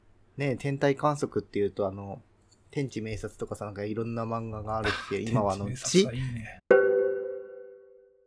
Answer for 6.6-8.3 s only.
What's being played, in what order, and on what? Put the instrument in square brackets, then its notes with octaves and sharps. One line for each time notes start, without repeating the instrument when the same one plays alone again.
[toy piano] G4 B4 C5